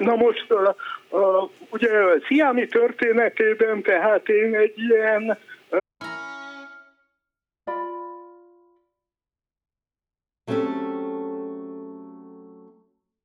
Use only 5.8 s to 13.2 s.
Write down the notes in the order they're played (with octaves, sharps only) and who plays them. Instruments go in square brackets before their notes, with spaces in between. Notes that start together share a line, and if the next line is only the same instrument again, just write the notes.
[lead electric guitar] C#4 [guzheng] E4 A#5 [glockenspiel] F6 C#7
[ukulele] F4 D5 B5
[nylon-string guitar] F#3 A3 C4 C#4 G4 A4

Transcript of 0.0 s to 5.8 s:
Na most a, a, ugye a Sziámi történetében tehát én egy ilyen